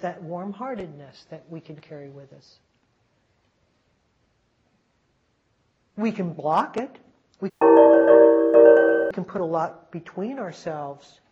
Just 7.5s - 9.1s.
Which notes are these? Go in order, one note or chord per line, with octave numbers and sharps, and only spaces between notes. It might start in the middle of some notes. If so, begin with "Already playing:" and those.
E4 G4 A#4 C#5 A5
D5
C#5
E4 G4 A#4 C#5 D5
E4 G4 A#4 C#5 D5
C#5
C#5
C#5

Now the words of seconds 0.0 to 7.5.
that warm-heartedness that we can carry with us. We can block it. We